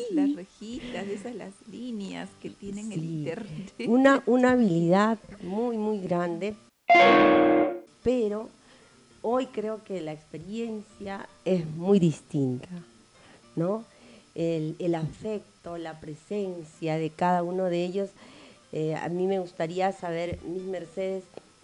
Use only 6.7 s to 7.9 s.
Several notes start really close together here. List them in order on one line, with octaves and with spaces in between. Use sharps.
F5 F4 C#5 A#4 D#4